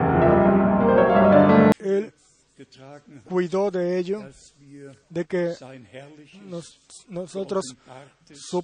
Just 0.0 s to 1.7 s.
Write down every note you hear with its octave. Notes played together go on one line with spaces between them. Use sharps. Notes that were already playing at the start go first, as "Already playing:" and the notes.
Already playing: F#1 E2 C3 A#3 F#5
F3
E5
G3 D#5
C2
A#2
A#3
C5
F#3 C#5
F5
G2 E5
D#5
D3 D5
A3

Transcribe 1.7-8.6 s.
Él cuidó de ello, de que nos- nosotros su